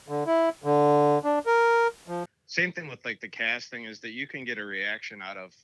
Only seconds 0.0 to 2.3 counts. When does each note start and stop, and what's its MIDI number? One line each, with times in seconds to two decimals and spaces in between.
0.08 0.24 50
0.26 0.49 64
0.64 1.19 50
1.24 1.39 62
1.46 1.87 70
2.08 2.23 53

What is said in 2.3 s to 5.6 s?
same thing with like the casting is that you can get a reaction out of